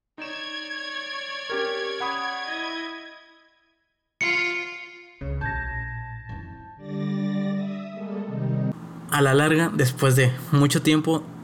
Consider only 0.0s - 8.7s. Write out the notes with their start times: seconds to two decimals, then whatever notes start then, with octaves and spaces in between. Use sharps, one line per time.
0.18 D#4 C#5 D5 G#6 E7
1.50 C#4 G4 A#4
2.00 F#5 B5 D#6
2.45 E4 D#5
4.21 F4 C#7
5.21 C#2 C#3
5.41 A#1 A2 A5 G6 G#6 A#6
6.29 F2 E4
6.75 D3 G3 D5 A6 A#6
7.52 E5 D#6
7.91 G3 G#3 A#3 A4
8.24 C3 D#3 G3 D#4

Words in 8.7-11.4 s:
a la larga, después de mucho tiempo,